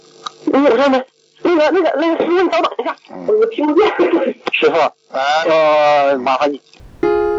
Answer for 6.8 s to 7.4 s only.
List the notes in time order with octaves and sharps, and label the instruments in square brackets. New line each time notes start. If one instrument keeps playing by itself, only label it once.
[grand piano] F4 G#4